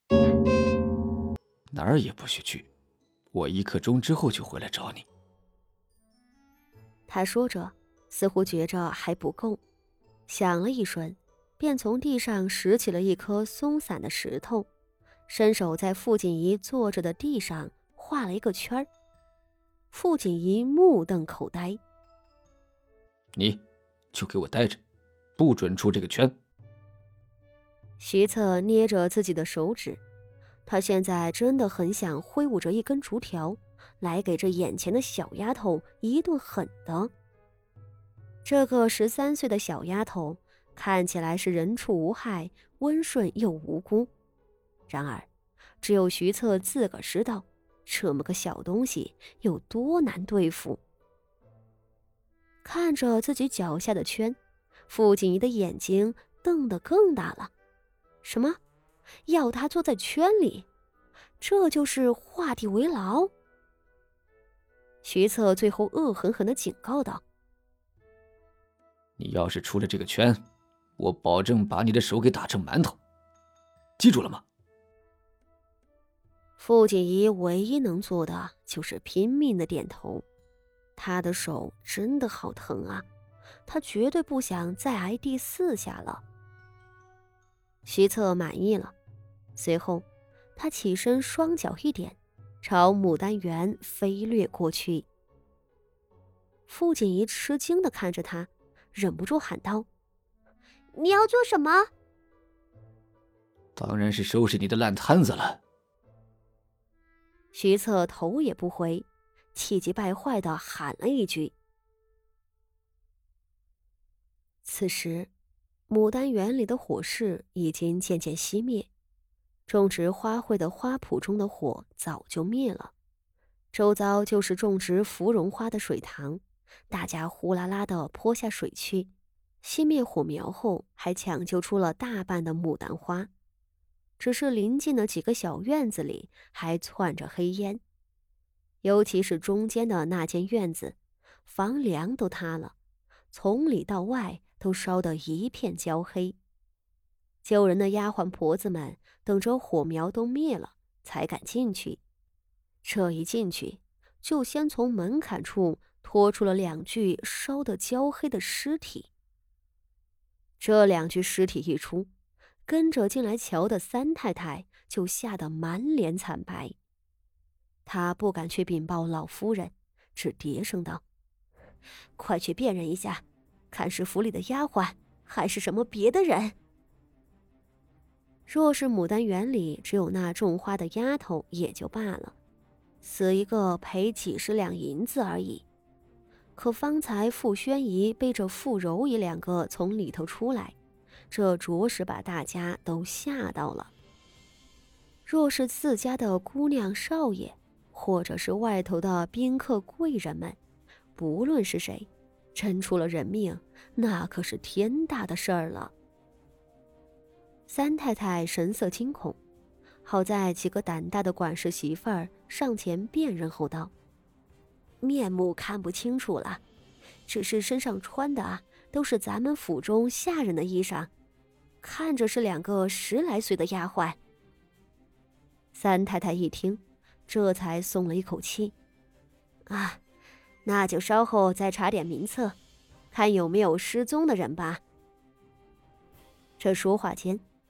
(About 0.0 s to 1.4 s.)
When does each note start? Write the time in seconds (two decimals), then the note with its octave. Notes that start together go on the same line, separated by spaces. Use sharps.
0.10 F1 D#2 C#3 C#5
0.47 C5